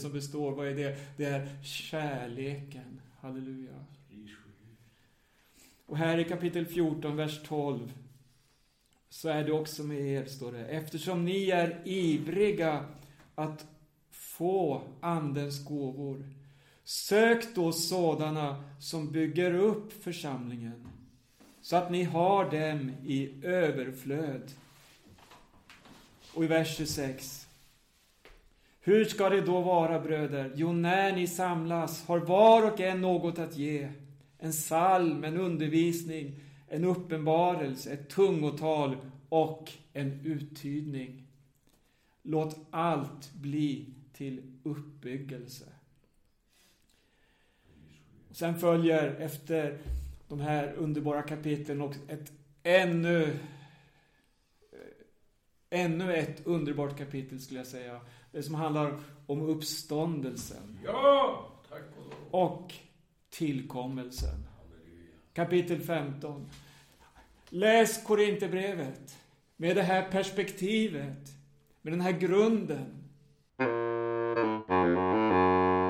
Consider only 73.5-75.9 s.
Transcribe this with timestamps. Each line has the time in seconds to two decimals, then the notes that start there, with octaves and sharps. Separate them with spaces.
73.60 C3
73.65 A#2
74.35 A#2
74.43 A2
74.69 F#2
74.84 F2
74.96 F#2
75.13 A2
75.31 F#2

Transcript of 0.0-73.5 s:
som består, vad är det? Det är kärleken, halleluja. Och här i kapitel 14, vers 12, så är det också med er, står det. Eftersom ni är ivriga att få Andens gåvor, sök då sådana som bygger upp församlingen, så att ni har dem i överflöd. Och i vers 26. Hur ska det då vara, bröder? Jo, när ni samlas har var och en något att ge. En psalm, en undervisning, en uppenbarelse, ett tungotal och en uttydning. Låt allt bli till uppbyggelse. Och sen följer efter de här underbara kapitlen och ett ännu ännu ett underbart kapitel skulle jag säga. Det som handlar om uppståndelsen. Ja! Tack och, och tillkommelsen. Kapitel 15. Läs Korinthierbrevet med det här perspektivet, med den här grunden.